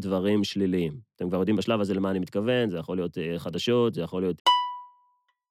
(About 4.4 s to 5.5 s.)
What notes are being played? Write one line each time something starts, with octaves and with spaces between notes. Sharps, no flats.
B5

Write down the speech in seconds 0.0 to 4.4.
דברים שליליים. אתם כבר יודעים בשלב הזה למה אני מתכוון, זה יכול להיות אה, חדשות, זה יכול להיות